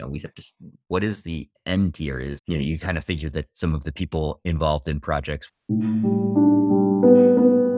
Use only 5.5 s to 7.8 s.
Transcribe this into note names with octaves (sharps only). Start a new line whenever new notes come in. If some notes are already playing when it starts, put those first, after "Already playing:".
A2
G3
D4
G3
B3
B3